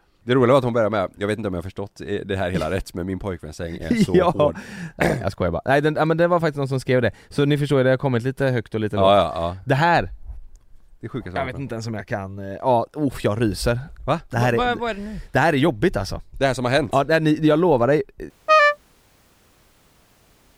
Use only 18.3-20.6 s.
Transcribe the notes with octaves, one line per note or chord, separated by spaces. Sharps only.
D#5
D5